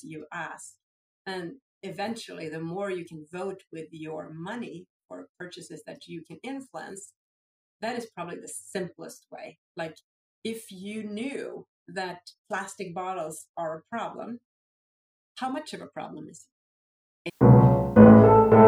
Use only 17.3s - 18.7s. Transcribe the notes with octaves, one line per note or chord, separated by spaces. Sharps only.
C#2 B2 F#3
A1 A2 G#3 B4
A4
A2 G#3 A4